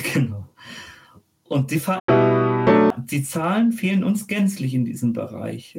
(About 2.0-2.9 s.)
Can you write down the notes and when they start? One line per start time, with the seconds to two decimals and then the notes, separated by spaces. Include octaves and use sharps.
2.08 B2 G3 B3 E4
2.67 F#3 A3 D4